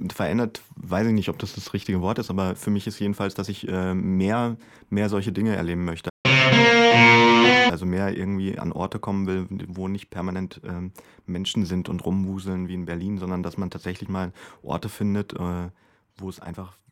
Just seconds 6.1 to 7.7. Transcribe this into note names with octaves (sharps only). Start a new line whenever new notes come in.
C3
A#3
A#2
B3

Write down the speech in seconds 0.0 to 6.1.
verändert, weiß ich nicht, ob das das richtige Wort ist, aber für mich ist jedenfalls, dass ich äh, mehr, mehr solche Dinge erleben möchte.